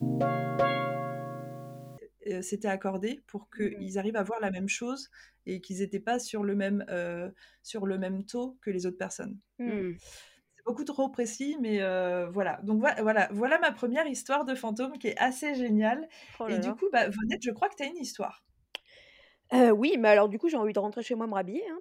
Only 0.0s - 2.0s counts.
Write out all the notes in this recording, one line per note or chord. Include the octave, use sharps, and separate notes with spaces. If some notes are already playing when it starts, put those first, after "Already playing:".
Already playing: C3 D#3 A#3
C#5 F5
C#5 F5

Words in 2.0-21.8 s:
euh, s'étaient accordées pour qu'ils mmh arrivent à voir la même chose et qu'ils n'étaient pas sur le, même, euh, sur le même taux que les autres personnes. Mmh. C'est beaucoup trop précis, mais voilà. Donc voilà, voilà ma première histoire de fantôme qui est assez géniale. Oh et du coup, bah, Vonette, je crois que tu as une histoire. Euh, oui, mais alors du coup, j'ai envie de rentrer chez moi me rhabiller, hein,